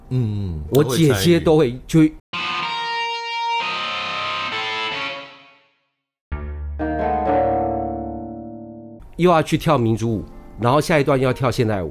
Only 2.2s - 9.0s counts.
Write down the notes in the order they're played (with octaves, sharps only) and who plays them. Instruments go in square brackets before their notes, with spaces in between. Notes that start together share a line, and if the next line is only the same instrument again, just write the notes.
[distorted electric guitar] F3 B3
A#4
C4 D#5
E4 A4
C#3 C#4
[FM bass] D2
[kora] D#3 A#3
G#3 A3 B3
A2 D3 A#3